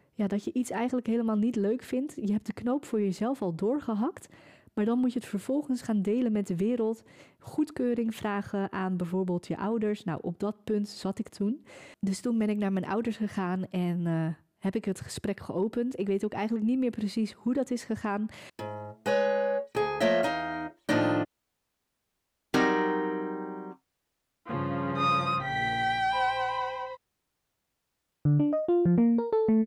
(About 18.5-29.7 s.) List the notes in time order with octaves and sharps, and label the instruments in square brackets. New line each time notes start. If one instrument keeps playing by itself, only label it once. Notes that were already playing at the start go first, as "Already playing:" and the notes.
[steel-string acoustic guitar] G#2
G#3 B4 C#5
D2 G#4
F3 A3 A#3 C#5 D#5 E5
E2 G2 D#4 F5
A2 D#3 F3 A#3 D4 D#4
[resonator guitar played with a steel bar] F#3 G3 C4 D#4 A#4
[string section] G2 C#3 F3
[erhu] D#6
[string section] A#1 B6 [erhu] G5
[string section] C5 B5
[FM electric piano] D3
D4
D#5
F4
F3
A#3
A#4
A4
A3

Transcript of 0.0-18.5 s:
ja, dat je iets eigenlijk helemaal niet leuk vindt. Je hebt de knoop voor jezelf al doorgehakt. Maar dan moet je het vervolgens gaan delen met de wereld. Goedkeuring vragen aan bijvoorbeeld je ouders. Nou, op dat punt zat ik toen. Dus toen ben ik naar mijn ouders gegaan en uh, heb ik het gesprek geopend. Ik weet ook eigenlijk niet meer precies hoe dat is gegaan.